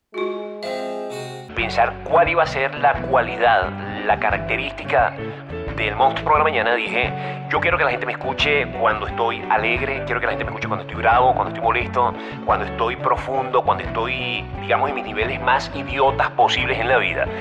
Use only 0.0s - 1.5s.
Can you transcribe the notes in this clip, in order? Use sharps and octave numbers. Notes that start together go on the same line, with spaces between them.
G#3 F4 F#4
F3 C4 E5
C3 F#4 C6